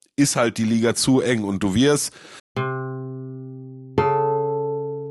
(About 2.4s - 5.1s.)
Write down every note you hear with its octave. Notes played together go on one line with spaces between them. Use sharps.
C3
C#3 A4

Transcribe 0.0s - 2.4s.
ist halt die Liga zu eng und du wirst,